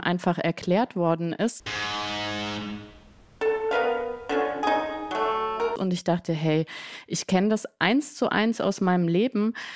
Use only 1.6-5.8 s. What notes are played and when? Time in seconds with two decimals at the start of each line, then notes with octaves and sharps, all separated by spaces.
1.67 G#2
3.41 A4
3.71 B3 A#4 B4 F5
4.29 D3 F3 C#4
4.63 D#4 G#4
5.11 F#3 A3
5.60 A#4